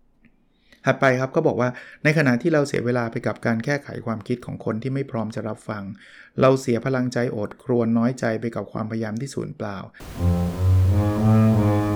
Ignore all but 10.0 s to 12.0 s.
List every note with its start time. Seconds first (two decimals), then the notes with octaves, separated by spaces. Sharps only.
10.17 F2
10.52 F#2
10.86 G#2
11.21 A2
11.56 G#2